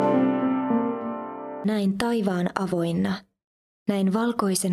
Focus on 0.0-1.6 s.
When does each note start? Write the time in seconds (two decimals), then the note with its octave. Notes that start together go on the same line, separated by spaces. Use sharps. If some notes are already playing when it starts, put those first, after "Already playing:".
Already playing: C3 G3 D4 F4 A4
0.13 C4
0.42 C4
0.70 A#3